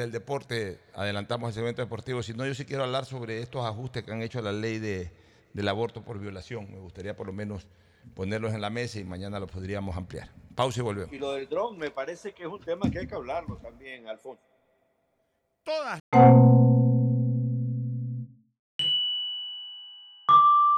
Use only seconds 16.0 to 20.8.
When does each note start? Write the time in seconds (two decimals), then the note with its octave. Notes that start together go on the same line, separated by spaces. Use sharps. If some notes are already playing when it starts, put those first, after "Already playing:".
16.13 B2 A3 A#3 C4 C5 F#5
18.79 F#7
20.29 D6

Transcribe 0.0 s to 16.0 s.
del deporte, adelantamos el segmento deportivo. Si no, yo sí quiero hablar sobre estos ajustes que han hecho a la ley de, del aborto por violación. Me gustaría por lo menos ponerlos en la mesa y mañana los podríamos ampliar. Pausa y volvemos. Y lo del dron me parece que es un tema que hay que hablarlo también, Alfonso. Todas